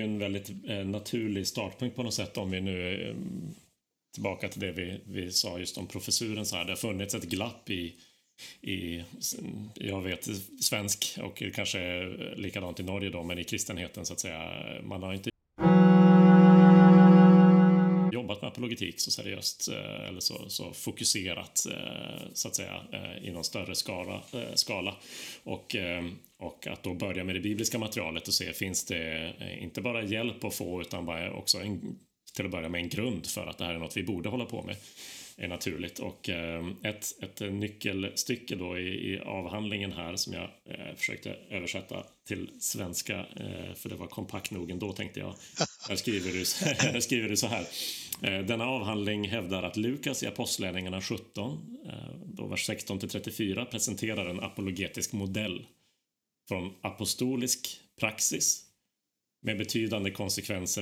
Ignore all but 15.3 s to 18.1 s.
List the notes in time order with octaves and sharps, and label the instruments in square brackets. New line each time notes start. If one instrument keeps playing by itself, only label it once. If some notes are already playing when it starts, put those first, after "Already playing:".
[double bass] E3 F#3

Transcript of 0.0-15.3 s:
en väldigt eh, naturlig startpunkt på något sätt om vi nu eh, tillbaka till det vi, vi sa just om professuren så här. Det har funnits ett glapp i, i jag vet, svensk och kanske likadant i Norge då, men i kristenheten så att säga. Man har inte